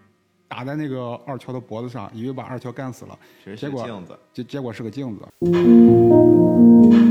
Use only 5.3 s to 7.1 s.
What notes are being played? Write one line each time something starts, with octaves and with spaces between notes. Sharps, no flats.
F3
A#3
A#2
D#4
F3
A#3
G#3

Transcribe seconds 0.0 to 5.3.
打在那个二乔的脖子上，以为把二乔干死了，结果镜子、结结果是个镜子。